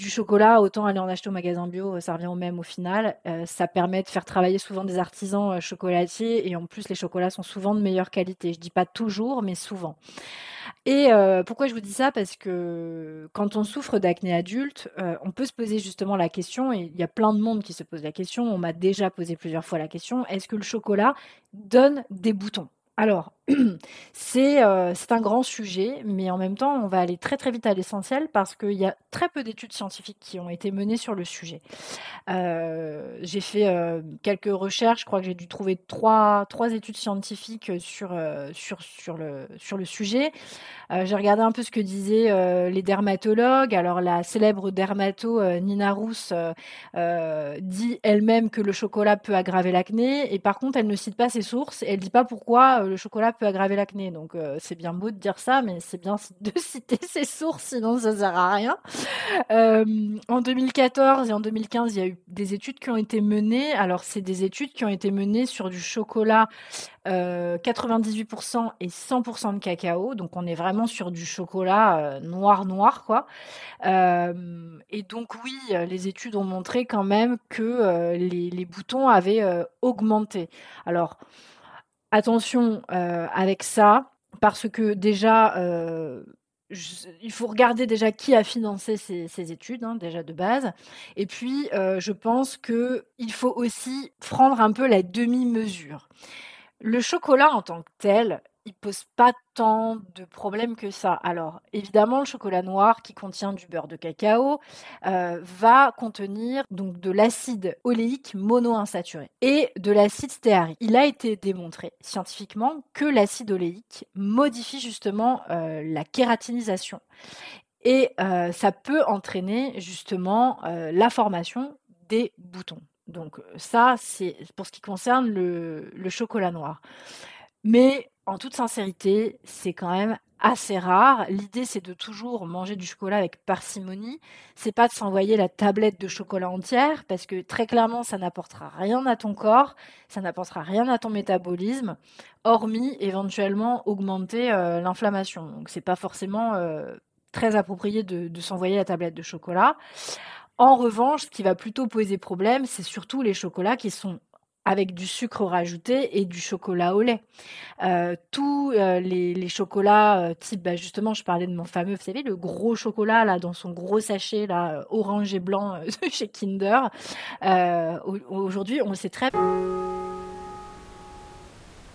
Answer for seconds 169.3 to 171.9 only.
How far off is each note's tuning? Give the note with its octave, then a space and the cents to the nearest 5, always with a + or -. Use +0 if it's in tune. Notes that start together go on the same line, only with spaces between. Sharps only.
F#3 +0 G#4 +0